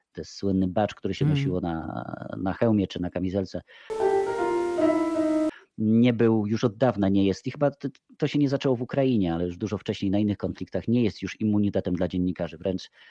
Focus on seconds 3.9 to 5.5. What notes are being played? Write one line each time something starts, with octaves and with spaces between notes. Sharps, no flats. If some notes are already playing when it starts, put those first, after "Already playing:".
Already playing: A4
G4
A#4
F4
D#4
E4
D#4